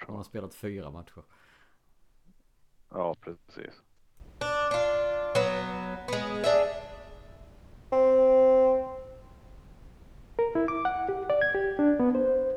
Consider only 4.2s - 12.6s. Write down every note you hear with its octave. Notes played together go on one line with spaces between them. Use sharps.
D4
D4 F4
F#3 B3
G#3 B3
D4 G#4 E5
C4
A#4
E4
D6
F#5
G4
D5
G#6
G4
D4
B3
C5